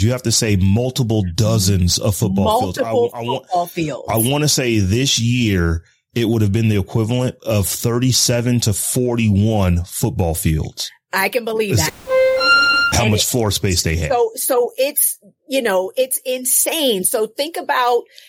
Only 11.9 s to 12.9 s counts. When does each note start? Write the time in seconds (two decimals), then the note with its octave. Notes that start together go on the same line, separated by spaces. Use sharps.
12.08 C5
12.40 F6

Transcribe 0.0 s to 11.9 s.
You have to say multiple dozens of football multiple fields. I, I want, football fields. I want to say this year it would have been the equivalent of 37 to 41 football fields. I can believe that.